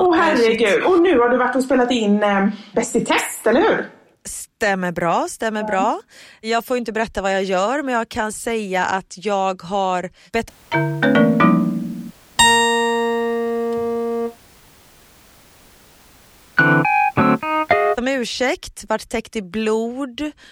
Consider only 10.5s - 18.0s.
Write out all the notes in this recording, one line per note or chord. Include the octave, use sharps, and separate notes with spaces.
D3 E4 E5 A#5
A3 C4 D4 B4 C#5
E3 A3 A#3 C#4 A#4 D5
F3 G3 A#3 C#4 D#4 E4
A#3 A#5
D3 E3 C4 F#6
G5 G#5
D3 F#3 A3 C4 E6
D#4
F#4 G#4 D#5 F5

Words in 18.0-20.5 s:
om ursäkt, varit täckt i blod,